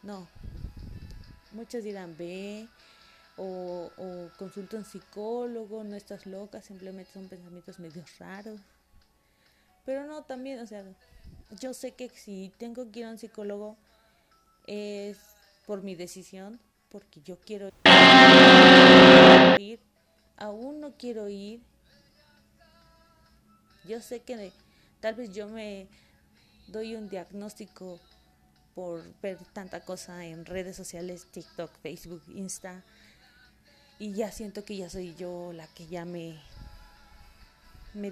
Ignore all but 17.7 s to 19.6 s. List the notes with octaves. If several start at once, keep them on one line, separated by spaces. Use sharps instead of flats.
F#2 C4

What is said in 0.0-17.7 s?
no. Muchos dirán, ve o, o consulta un psicólogo, no estás loca, simplemente son pensamientos medio raros. Pero no, también, o sea, yo sé que si tengo que ir a un psicólogo es por mi decisión, porque yo quiero